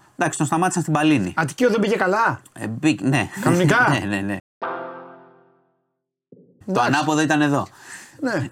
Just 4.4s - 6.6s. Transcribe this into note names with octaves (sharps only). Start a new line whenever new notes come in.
C3 E3 F3 G4